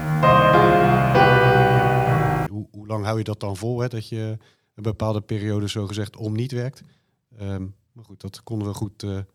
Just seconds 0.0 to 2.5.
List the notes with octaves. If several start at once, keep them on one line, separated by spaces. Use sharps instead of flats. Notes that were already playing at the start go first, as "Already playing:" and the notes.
Already playing: D#2
C2 C5 D#5
C2 F4 G#4
C2
B2 G4 B4
C2
B2
G#1